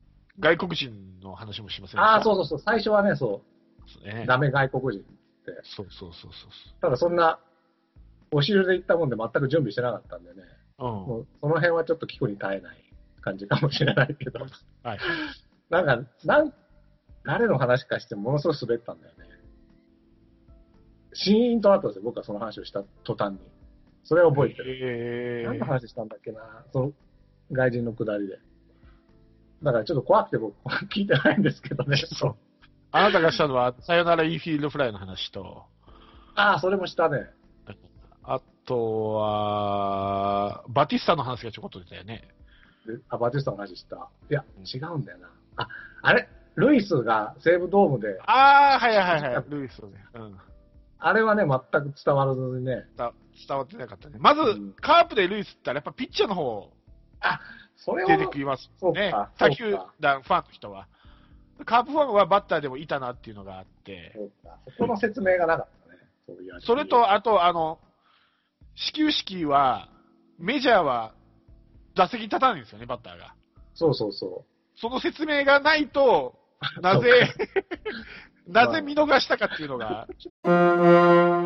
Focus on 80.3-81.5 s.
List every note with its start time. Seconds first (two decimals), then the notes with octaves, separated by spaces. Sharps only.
80.46 F3
80.82 F3